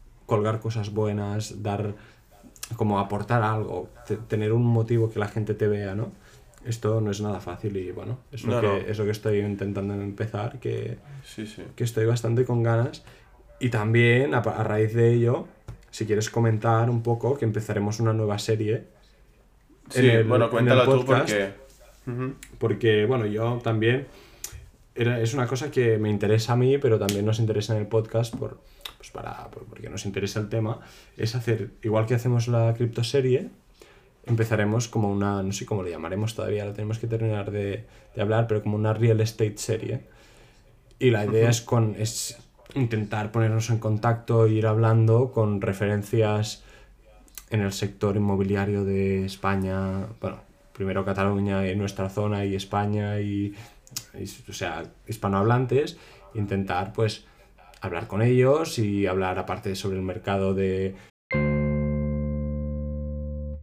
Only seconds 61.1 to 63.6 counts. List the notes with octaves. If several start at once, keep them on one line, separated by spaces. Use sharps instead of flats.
D2 C5 C7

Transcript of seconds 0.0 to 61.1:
colgar cosas buenas, dar, como aportar algo, te, tener un motivo que la gente te vea, ¿no? Esto no es nada fácil y bueno, es lo, no, que, no. Es lo que estoy intentando empezar, que, sí, sí. que estoy bastante con ganas. Y también, a, a raíz de ello, si quieres comentar un poco, que empezaremos una nueva serie. Sí, el, bueno, cuéntalo tú porque... Uh -huh. Porque, bueno, yo también... Era, es una cosa que me interesa a mí, pero también nos interesa en el podcast por, pues para, por, porque nos interesa el tema. Es hacer, igual que hacemos la criptoserie, empezaremos como una, no sé cómo le llamaremos todavía, la tenemos que terminar de, de hablar, pero como una real estate serie. Y la idea uh -huh. es con... Es, intentar ponernos en contacto e ir hablando con referencias en el sector inmobiliario de España, bueno, primero Cataluña y nuestra zona y España y, y, o sea, hispanohablantes, intentar pues hablar con ellos y hablar aparte sobre el mercado de,